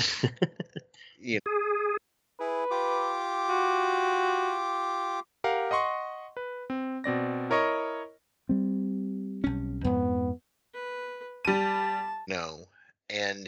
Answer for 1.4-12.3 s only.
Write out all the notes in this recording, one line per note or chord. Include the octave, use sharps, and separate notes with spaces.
G#4
E4 G#4 B4
F4 G4 D6
F#4
G4 A#4 F5 F#5
D#5 F#5 C6 C#6
B4
C4
B2 C4 D5 A#6
E4 A#4 C#5 D#5 C#6
G3 C4
B1 C#4
F2 G#2 B3
B4
G3 A5 D#7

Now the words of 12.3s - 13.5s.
know, and